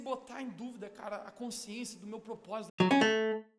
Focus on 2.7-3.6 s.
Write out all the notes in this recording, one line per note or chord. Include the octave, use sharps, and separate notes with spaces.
F#3
C#4
A3